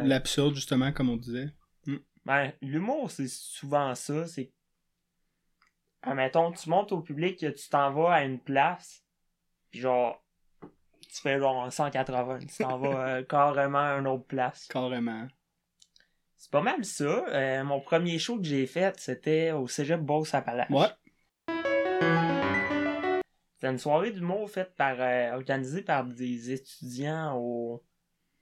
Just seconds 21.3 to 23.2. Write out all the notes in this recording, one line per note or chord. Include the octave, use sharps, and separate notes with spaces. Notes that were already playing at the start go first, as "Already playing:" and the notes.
E4
C#5
F#4
E3
G#5
C#4
G2
B6
D4
E5
F#4